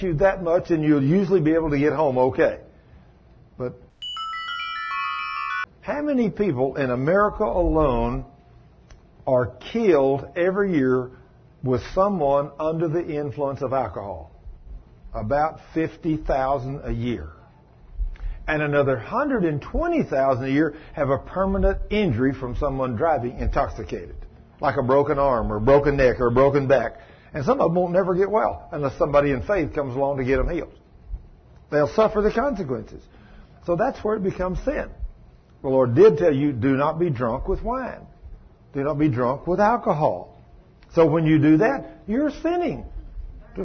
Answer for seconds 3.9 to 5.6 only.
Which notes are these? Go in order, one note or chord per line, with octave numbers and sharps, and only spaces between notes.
F#7
E6
B6
F6
D7
A6
C#6
D#6
D7
D6
F#6